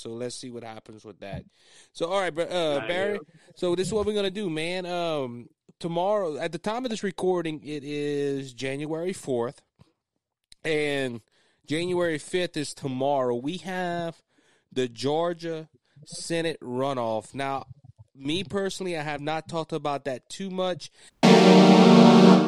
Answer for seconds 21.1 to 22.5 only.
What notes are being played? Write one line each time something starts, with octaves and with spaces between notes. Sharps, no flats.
D#3 F#3 G3 A3 A#3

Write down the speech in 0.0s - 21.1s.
So let's see what happens with that. So, all right, uh, Barry. So this is what we're going to do, man. Um, tomorrow, at the time of this recording, it is January 4th, and January 5th is tomorrow. We have the Georgia Senate runoff. Now, me personally, I have not talked about that too much.